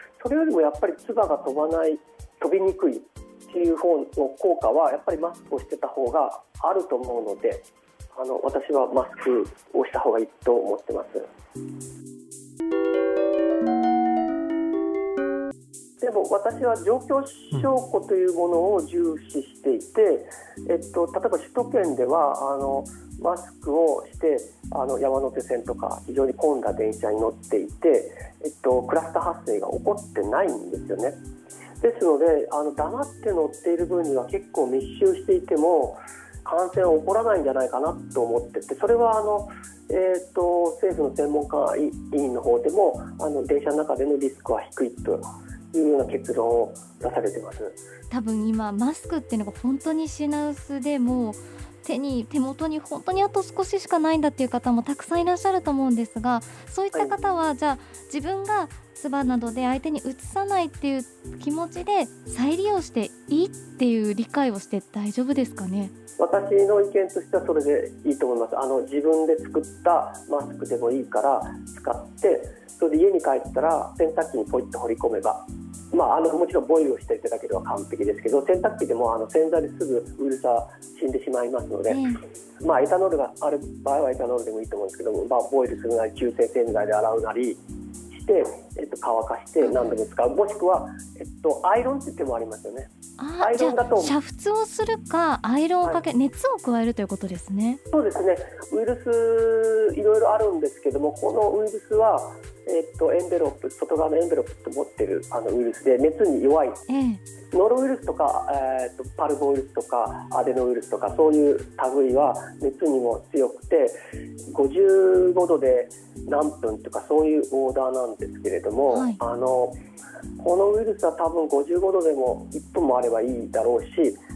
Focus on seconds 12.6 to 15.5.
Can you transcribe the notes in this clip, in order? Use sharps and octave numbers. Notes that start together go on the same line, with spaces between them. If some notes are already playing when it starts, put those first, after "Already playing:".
Already playing: E4
G4 B4
B4
G4 C#5
E4 D5
C#5
E4
E5
A#3
F#5
E4 F#5
E4
E5
C#4
E4
G4
G4
C#4 C#5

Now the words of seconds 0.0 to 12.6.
それよりもやっぱり唾が飛ばない飛びにくいっていう方の効果はやっぱりマスクをしてた方があると思うのであの私はマスクをした方がいいと思ってます。